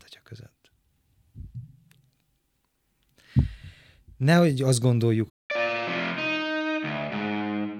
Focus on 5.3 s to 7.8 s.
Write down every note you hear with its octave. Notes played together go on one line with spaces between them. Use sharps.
F4 D5
C3 F3
D#4
D2
G#2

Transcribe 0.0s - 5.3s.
Atya között. Nehogy azt gondoljuk,